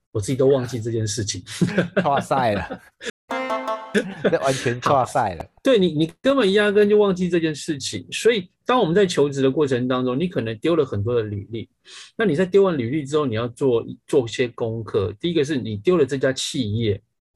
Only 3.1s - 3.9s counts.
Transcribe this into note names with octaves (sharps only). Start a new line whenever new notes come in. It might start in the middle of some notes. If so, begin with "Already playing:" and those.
A#3 C4
A3
A3